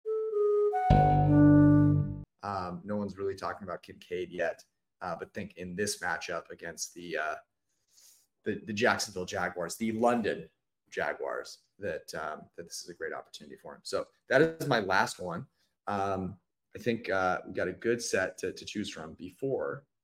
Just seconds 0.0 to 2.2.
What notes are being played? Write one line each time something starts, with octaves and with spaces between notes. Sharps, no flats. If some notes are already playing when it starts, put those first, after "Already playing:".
A4
G#4
F#5
G1
D4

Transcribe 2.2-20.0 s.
Um, no one's really talking about Kincaid yet. Uh, but think in this matchup against the, uh, the, the Jacksonville Jaguars, the London Jaguars, that um, that this is a great opportunity for him. So that is my last one. Um, I think uh, we got a good set to, to choose from before